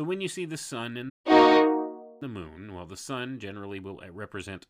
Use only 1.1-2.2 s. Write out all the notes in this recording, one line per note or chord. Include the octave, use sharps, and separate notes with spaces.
A#3 D#4 F#4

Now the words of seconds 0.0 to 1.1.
when you see the sun and